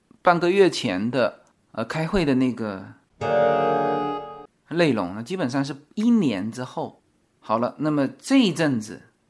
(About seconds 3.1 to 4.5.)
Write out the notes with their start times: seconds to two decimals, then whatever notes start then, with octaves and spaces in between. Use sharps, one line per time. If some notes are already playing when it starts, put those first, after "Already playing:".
3.21 D3 D#3 F#3 A#3 G#4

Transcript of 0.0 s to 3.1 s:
半个月前的呃开会的那个。